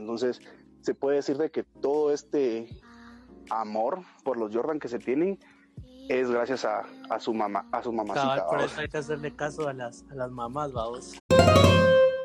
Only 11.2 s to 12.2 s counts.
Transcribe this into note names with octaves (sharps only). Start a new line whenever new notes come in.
C5
F5
D#5
C#5
C5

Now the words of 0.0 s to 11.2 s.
Entonces, se puede decir de que todo este amor por los Jordan que se tienen es gracias a, a su mamá, a su mamacita. por eso hay que hacerle caso a las, a las mamás, vamos.